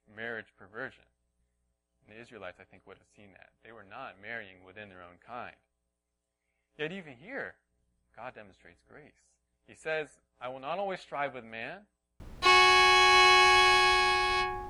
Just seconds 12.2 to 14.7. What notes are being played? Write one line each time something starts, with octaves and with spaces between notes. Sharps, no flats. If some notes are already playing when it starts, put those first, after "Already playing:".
F#4 G#5